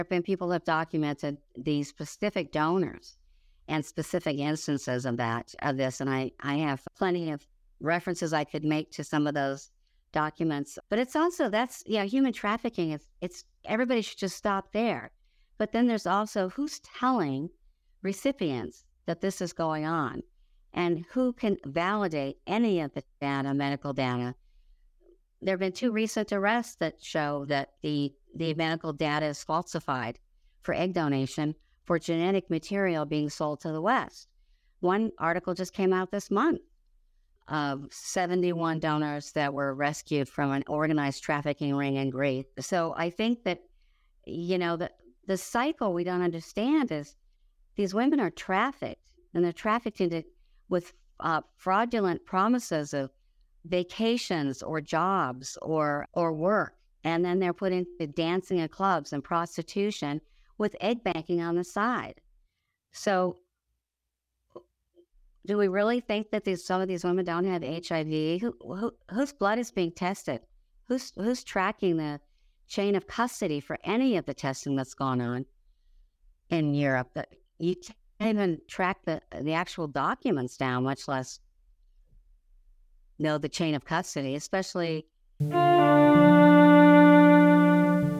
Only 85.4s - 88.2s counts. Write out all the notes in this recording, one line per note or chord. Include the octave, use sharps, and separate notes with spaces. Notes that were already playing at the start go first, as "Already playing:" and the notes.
Already playing: D3
F4
D4
F3
D3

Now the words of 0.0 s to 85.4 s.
have been people who have documented these specific donors and specific instances of that of this, and I I have plenty of references I could make to some of those documents. But it's also that's yeah, human trafficking. It's it's everybody should just stop there. But then there's also who's telling recipients that this is going on, and who can validate any of the data, medical data. There have been two recent arrests that show that the the medical data is falsified for egg donation for genetic material being sold to the West. One article just came out this month of 71 donors that were rescued from an organized trafficking ring in Greece. So I think that, you know, the, the cycle we don't understand is these women are trafficked and they're trafficked into with uh, fraudulent promises of vacations or jobs or or work and then they're put into dancing at clubs and prostitution with egg banking on the side. So, do we really think that these some of these women don't have HIV? Who, who, whose blood is being tested? Who's who's tracking the chain of custody for any of the testing that's gone on in Europe? That you can't even track the the actual documents down, much less know the chain of custody. Especially,